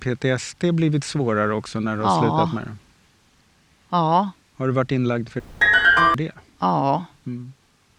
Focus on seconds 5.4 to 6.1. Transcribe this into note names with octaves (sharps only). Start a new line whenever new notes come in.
G#6 A#6
F#6 G#6
F6 G6
E3 C6 D6